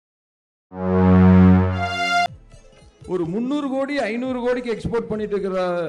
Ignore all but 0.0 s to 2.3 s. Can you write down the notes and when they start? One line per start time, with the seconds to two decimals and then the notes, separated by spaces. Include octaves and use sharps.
0.71 F#2
1.69 F5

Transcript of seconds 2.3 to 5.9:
ஒரு முந்நூறு கோடி ஐநூறு கோடிக்கு எக்ஸ்போர்ட் பண்ணிட்டு இருக்கிற